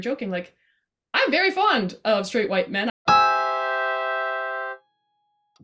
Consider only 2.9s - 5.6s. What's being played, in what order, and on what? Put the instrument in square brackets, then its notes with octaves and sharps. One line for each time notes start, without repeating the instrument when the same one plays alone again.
[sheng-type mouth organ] G4 C5 [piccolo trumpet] E5 [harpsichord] G#5 [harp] E6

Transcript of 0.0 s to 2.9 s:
joking, like, I'm very fond of straight white men.